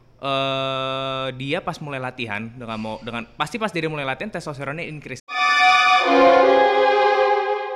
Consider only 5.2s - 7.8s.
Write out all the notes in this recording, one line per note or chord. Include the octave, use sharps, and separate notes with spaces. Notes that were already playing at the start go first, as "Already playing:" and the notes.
F#5 D6 D#6 A6
C#4 F4 F#4 B4 C5
G4 G#4 C5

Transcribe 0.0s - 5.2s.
eh dia pas mulai latihan dengan mau dengan pasti pas dia mulai latihan testosteronnya increase